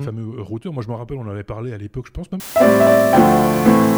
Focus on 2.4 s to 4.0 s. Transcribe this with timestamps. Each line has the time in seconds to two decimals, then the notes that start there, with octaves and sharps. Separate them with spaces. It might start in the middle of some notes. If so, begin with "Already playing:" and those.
2.56 E5
2.60 A2 G3 C4 D5
2.80 E5
2.87 D5
3.13 D2 D3 F3 A3 G5
3.65 A2 E3 A3 C4